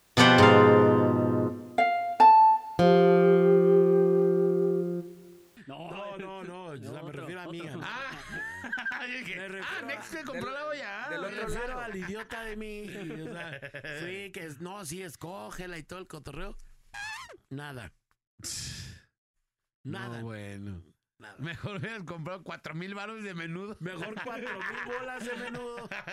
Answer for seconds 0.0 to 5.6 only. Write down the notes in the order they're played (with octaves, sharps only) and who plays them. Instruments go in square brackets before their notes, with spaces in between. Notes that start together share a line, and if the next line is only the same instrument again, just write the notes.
[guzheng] B2 F3 G4 C5 F#5 B5
G#2 F5
[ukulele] F5
A5
[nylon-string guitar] F3 [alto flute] G4